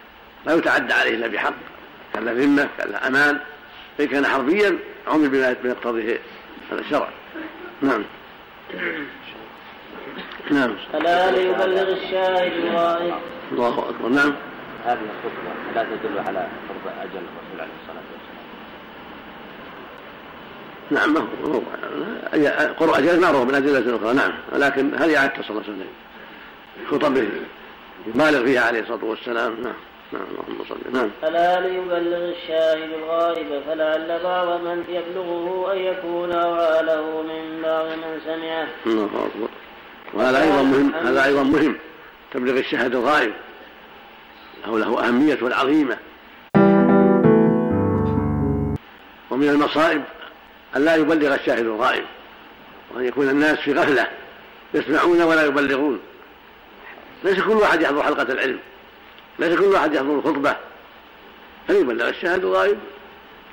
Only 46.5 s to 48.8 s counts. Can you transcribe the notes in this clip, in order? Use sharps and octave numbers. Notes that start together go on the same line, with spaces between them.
E3 G3
B3
G3
F#4
E3 A3
E3
G2
D2
D2
C#3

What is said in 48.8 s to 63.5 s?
ومن المصائب أن لا يبلغ الشاهد الغائب. وأن يكون الناس في غفلة يسمعون ولا يبلغون. ليس كل واحد يحضر حلقة العلم ليس كل واحد يحضر الخطبة. فيبلغ الشاهد الغائب